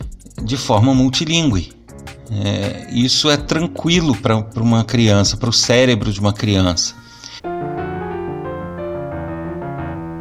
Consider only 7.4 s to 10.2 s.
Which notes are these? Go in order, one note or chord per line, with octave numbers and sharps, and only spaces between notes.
F3 F4
D3
F2 F#4
F2
G#4
F3 G4
D3
F2 C5
F2
F3 D5
C#3
E2
E2
F3
C#3
E2
E2